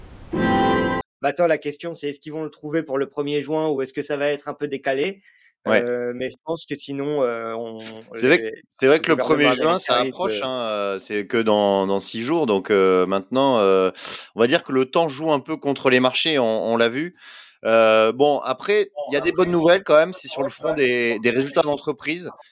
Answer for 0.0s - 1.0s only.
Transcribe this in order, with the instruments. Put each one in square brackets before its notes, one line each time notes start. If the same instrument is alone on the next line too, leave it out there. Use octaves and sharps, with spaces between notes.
[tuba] G1 [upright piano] F2 A2 [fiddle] C4 G4 [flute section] C5 B5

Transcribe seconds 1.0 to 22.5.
maintenant la question c'est est-ce qu'ils vont le trouver pour le 1er juin ou est-ce que ça va être un peu décalé? Ouais. Heu, mais je pense que sinon, on C'est vrai, que- les c'est vrai le que le gouvernement 1er juin, ça approche, de hein, euh, c'est que dans, dans six jours. Donc euh, maintenant, euh, on va dire que le temps joue un peu contre les marchés, on, on l'a vu. Euh, bon, après, il y a des bonnes nouvelles quand même, c'est sur le front des, des résultats d'entreprise.